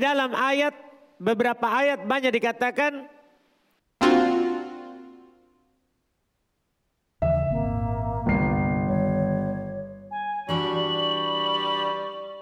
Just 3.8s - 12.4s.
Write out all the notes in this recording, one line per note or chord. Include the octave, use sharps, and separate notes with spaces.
A#3 C4 D4 F4 F#4
D#2 C#3 E3 E5
G#1 A#2 A#3 C4
G1 C2 C7
D#3 G3 C#5
G#5
E3 G3 D4 F#4 C#6 F#7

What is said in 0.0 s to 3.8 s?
dalam ayat, beberapa ayat banyak dikatakan